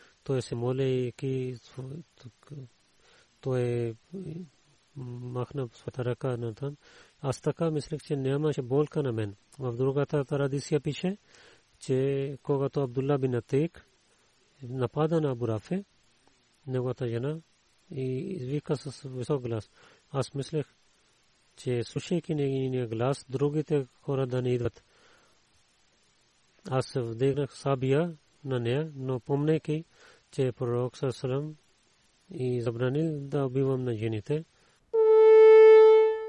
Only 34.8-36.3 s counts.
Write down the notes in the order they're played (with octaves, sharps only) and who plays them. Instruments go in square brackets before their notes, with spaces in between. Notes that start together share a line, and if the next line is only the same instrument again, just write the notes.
[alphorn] A4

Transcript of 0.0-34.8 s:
той се моли, той махна своята ръка на там. Аз така мислех, че нямаше болка на мен. В другата традиция пише, че когато Абдулла бин Атик напада на Абурафе, неговата жена, и извика с висок глас. Аз мислех, че слушайки нейния глас, другите хора да не идват. Аз вдигнах сабия на нея, но помнейки, че пророк Сърсалам и забранил да убивам на жените,